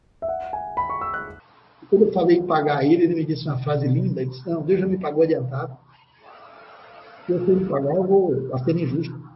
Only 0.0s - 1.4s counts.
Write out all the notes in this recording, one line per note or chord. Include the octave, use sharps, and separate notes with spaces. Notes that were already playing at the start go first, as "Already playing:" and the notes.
E5
F#5
G#5
B5
C#6
E6
F#6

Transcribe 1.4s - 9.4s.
e quando eu falei em pagar ele, ele me disse uma frase linda. Ele disse: Não, Deus já me pagou adiantado. Se eu for me pagar, eu vou a ser injusto.